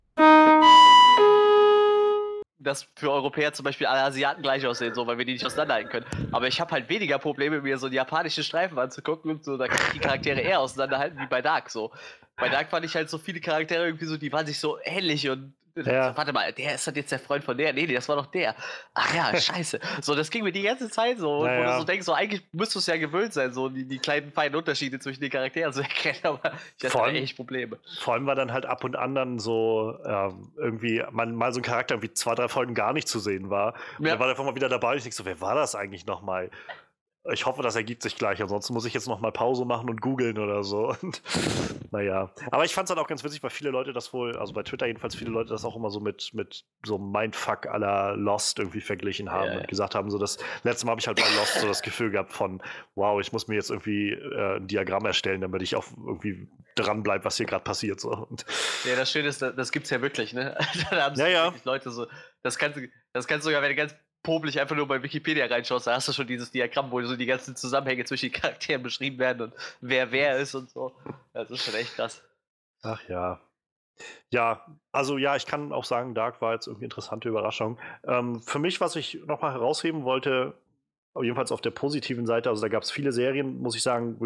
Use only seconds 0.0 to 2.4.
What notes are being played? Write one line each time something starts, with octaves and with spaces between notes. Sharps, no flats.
D#4
B5
G#4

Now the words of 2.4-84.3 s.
dass für Europäer zum Beispiel alle Asiaten gleich aussehen, so, weil wir die nicht auseinanderhalten können. Aber ich habe halt weniger Probleme, mir so einen japanischen Streifen anzugucken und so, da kann ich die Charaktere eher auseinanderhalten wie bei Dark, so. Bei Dark fand ich halt so viele Charaktere irgendwie so, die waren sich so ähnlich und ja. Warte mal, der ist halt jetzt der Freund von der. Nee, nee, das war doch der. Ach ja, scheiße. so, das ging mir die ganze Zeit so. Ja, wo du so denkst, so eigentlich müsstest du es ja gewöhnt sein, so die, die, kleinen feinen Unterschiede zwischen den Charakteren zu erkennen, aber ich hatte allem, echt Probleme. Vor allem war dann halt ab und an dann so äh, irgendwie man, mal so ein Charakter wie zwei, drei Folgen gar nicht zu sehen war. Und ja. dann war der einfach mal wieder dabei und ich denk so, wer war das eigentlich nochmal? Ich hoffe, das ergibt sich gleich. Ansonsten muss ich jetzt noch mal Pause machen und googeln oder so. Und, naja. Aber ich fand es halt auch ganz witzig, weil viele Leute das wohl, also bei Twitter jedenfalls viele Leute das auch immer so mit, mit so Mindfuck aller Lost irgendwie verglichen haben ja, und gesagt haben, so das letzte Mal habe ich halt bei Lost so das Gefühl gehabt von, wow, ich muss mir jetzt irgendwie äh, ein Diagramm erstellen, damit ich auch irgendwie dranbleibe, was hier gerade passiert. So. Und ja, das Schöne ist, das, das es ja wirklich, ne? da haben ja, ja. Leute so, das kannst du, das kannst du sogar, wenn du ganz popelig einfach nur bei Wikipedia reinschaust, da hast du schon dieses Diagramm, wo so die ganzen Zusammenhänge zwischen den Charakteren beschrieben werden und wer wer ist und so. Das ist schon echt krass. Ach ja. Ja, also ja, ich kann auch sagen, Dark war jetzt irgendwie interessante Überraschung. Ähm, für mich, was ich nochmal herausheben wollte, jedenfalls auf der positiven Seite, also da gab es viele Serien, muss ich sagen, wo